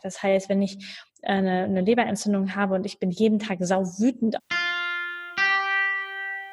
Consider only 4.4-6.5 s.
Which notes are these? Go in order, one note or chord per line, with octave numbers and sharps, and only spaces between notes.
F4
G4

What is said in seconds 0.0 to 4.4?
Das heißt, wenn ich eine, eine Leberentzündung habe und ich bin jeden Tag sau wütend